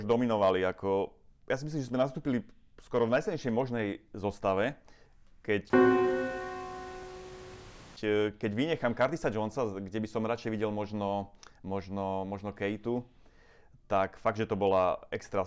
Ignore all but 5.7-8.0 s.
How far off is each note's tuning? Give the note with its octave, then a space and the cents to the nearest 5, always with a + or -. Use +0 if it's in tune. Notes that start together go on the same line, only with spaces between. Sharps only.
C4 +0 F#4 +0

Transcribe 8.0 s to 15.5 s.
e, keď vynechám Curtisa Jonesa, kde by som radšej videl možno, možno, možno Kejtu, tak fakt, že to bola extra,